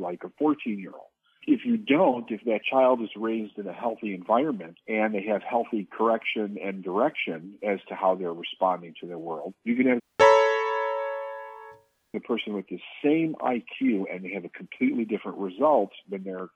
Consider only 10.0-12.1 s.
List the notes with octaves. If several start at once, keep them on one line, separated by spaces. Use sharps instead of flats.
A4 C#5 A#5 B5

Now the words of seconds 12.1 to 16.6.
the person with the same IQ and they have a completely different result when they're